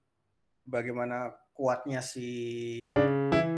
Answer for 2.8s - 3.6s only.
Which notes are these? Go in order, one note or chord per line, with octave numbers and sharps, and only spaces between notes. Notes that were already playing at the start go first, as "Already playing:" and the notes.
C#3 D4
E3 E4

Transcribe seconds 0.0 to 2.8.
bagaimana kuatnya si